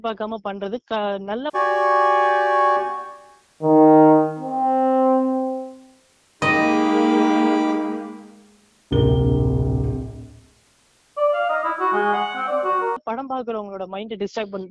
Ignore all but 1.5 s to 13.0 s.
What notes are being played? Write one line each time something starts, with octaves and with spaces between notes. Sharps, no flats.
F#4 G4 D5 G#5 C#6
D#3
C4
G#3 A#3 D#4 G4 D#5 B5 D6
D1 A#1 C3 A#4 G7
D5
F5
D#5
E4
F#4
G#3
F#5
C4
D5
F#4
A#4